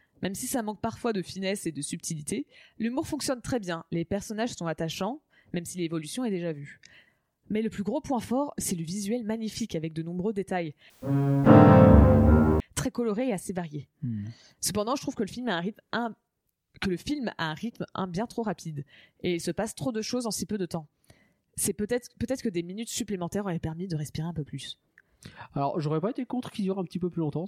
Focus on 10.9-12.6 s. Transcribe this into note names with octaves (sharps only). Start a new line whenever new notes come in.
C#3
G2 A#2 D3 D#3 A3 C4
D2
D#2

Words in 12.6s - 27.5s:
très colorés et assez variés. Hmm. Cependant, je trouve que le film a un rythme un- que le film a un rythme un bien trop rapide et il se passe trop de choses en si peu de temps. C'est peut-être peut-être que des minutes supplémentaires auraient permis de respirer un peu plus. Alors, j'aurais pas été contre qu'il dure un petit peu plus longtemps.